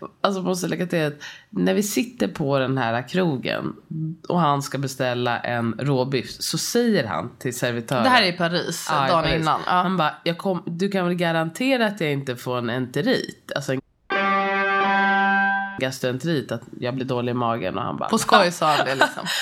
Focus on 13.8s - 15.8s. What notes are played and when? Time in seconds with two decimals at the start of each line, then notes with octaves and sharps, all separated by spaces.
14.12 G4 D5
14.81 G5 B5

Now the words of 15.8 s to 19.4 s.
gastroenterit, att jag blir dålig i magen. Och han bara, På skoj sa han det liksom.